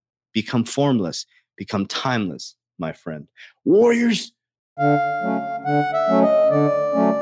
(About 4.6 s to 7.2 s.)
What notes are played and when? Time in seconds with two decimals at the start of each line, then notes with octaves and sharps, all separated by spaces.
4.79 D3 F5
5.22 F#3 A3 C#4
5.65 D3 F#5
5.93 E5
6.08 F#3 A3 C#4
6.23 D#5
6.51 D3 D5
6.94 F#3 A3 C#4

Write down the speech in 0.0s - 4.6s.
Become formless, become timeless, my friend. Warriors,